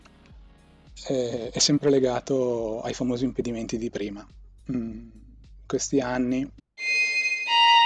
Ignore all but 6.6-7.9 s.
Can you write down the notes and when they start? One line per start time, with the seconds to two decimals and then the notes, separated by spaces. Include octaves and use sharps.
6.81 C7 D#7
7.48 A#5 B5